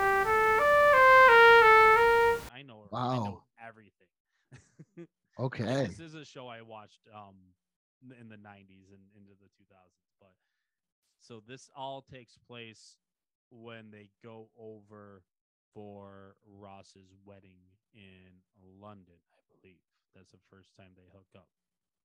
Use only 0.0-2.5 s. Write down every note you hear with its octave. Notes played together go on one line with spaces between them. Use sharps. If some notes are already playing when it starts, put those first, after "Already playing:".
Already playing: G4
A4
D5
C5
A#4
A4
A#4